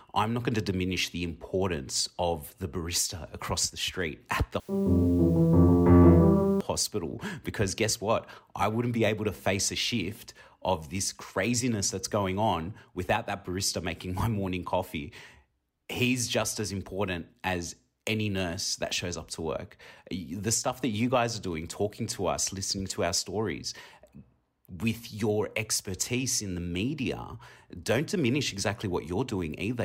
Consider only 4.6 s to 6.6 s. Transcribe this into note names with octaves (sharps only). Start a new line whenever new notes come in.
G3
F2
F2
E3
E3
F2
F2
F2
E3
G3
G3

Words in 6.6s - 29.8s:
hospital because guess what? I wouldn't be able to face a shift of this craziness that's going on without that barista making my morning coffee. He's just as important as any nurse that shows up to work. The stuff that you guys are doing, talking to us, listening to our stories, with your expertise in the media, don't diminish exactly what you're doing either.